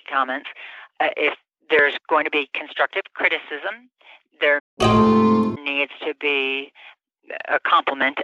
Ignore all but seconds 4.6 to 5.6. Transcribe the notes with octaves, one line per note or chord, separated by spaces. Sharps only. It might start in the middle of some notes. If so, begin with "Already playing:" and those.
G#2 C3 A3 F4 F#4 D#5 G5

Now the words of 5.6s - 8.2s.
needs to be a compliment